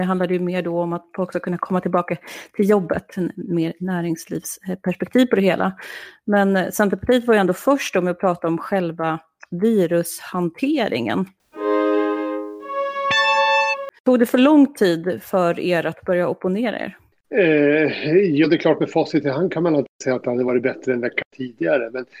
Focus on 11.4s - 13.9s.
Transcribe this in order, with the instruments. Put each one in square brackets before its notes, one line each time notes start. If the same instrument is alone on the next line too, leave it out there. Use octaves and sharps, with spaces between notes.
[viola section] D#4 G#4 C5
C#5
[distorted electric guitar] A5